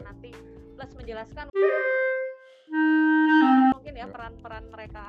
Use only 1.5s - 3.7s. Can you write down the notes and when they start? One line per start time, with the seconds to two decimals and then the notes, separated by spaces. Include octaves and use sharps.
1.55 G4
1.64 D#5
1.69 C5
2.70 D#4
3.27 D#4
3.41 C4
3.56 C4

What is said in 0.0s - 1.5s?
ya. nanti plus menjelaskan